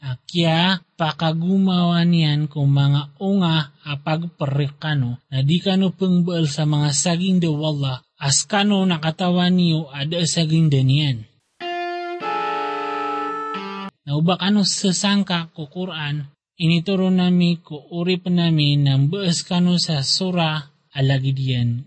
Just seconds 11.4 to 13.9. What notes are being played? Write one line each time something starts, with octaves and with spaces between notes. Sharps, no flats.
F4
D4 G#4 A4
G3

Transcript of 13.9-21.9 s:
Na ubak ano sasangka ko Quran inituro nami ko uri panami ng baas kano sa sura alagidian.